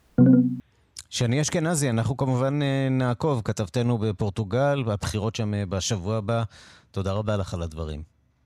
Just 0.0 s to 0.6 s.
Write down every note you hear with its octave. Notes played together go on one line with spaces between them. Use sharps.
C3 F#3 B3
C4
B3